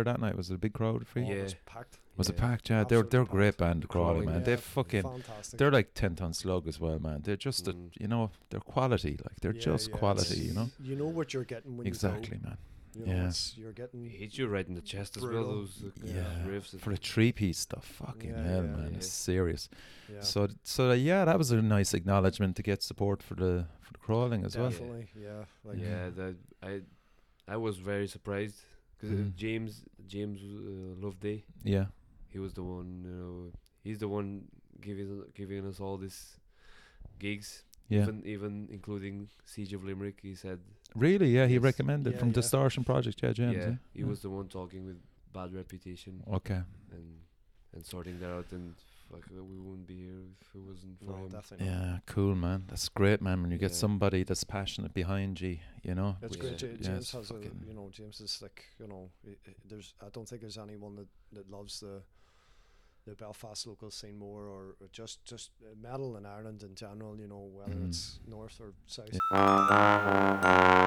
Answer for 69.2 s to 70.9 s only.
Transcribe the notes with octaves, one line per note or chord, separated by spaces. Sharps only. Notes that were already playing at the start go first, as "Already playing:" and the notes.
Already playing: E6
G2
D6
D#6
E6
G#2 F6
G2
F#2 F6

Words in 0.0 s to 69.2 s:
that night? Was it a big crowd for you? Oh, it was Yeah. packed. Was it packed? Yeah, they're they're a great band, the crawling Crawling, man. Yeah, They're fucking. fantastic. They're like ten ton slug as well, man. They're just a, Mm. you know they're quality. Like they're Yeah, just yeah, quality. it's- You know You know what you're getting when exactly, you man. Go. You know, Yeah. it's, you're getting. It hits you right in the chest as well. Those uh, Yeah, riffs. For a three piece stuff, fucking Yeah, hell, yeah, man, yeah. it's serious. Yeah, So, so uh, yeah, that was a nice acknowledgement to get support for the for the crawling as well. definitely. Yeah. Like, yeah, that I I was very surprised because Mhm. James James uh, Loveday, Yeah, he was the one. You know, he's the one giving giving us all these gigs. Yeah. Even even including Siege of Limerick. He said, really, yeah. He recommended Yeah, from yeah. Distortion Project. Yeah, James. yeah, Yeah, he yeah. was the one talking with bad reputation Okay. and and sorting that out. And fuck, uh, we wouldn't be here if it wasn't for no, him. definitely. Yeah, cool, man. That's great, man. When you get somebody that's passionate behind you, you know. It's Yeah. great. Ja- Yeah, James it's has a, you know, James is like, you know, i- i- there's, I don't think there's anyone that, that loves the, the Belfast local scene more, or, or just, just uh, metal in Ireland in general. You know, whether Mhm. it's north or south of